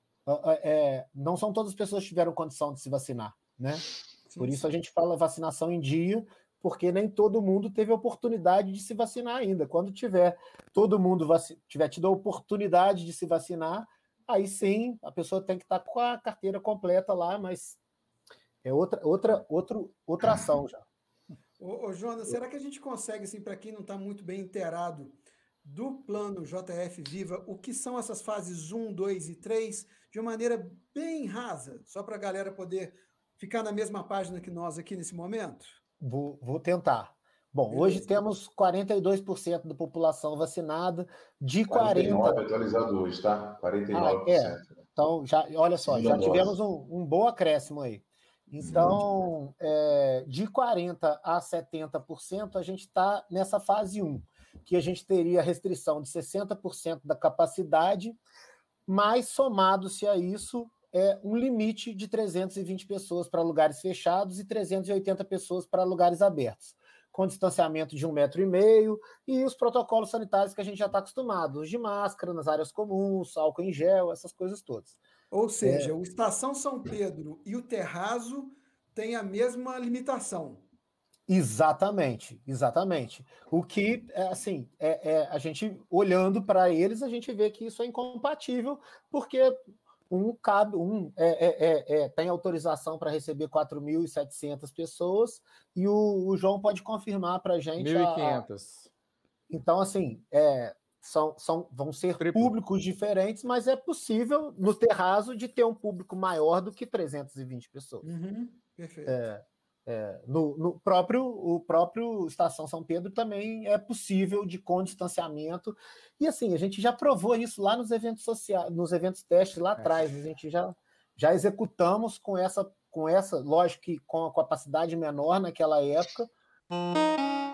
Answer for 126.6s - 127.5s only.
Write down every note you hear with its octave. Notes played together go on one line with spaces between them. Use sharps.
F3
D#4
C#4